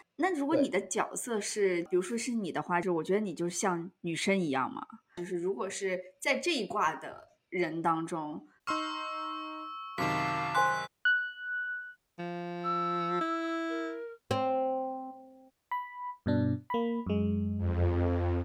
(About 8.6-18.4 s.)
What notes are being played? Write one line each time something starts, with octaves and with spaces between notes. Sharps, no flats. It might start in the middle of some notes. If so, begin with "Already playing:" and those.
D#4 C6 C#6 E6 F6
F#2 C3 D#3 F#4 F5 A5 D6 B6
C5 G#5 C6 F#6 B6
F#6
F3
E6
E4
A#4
C4
B5
G2 B2 D4
A#3 B5
F#2 G#3
F2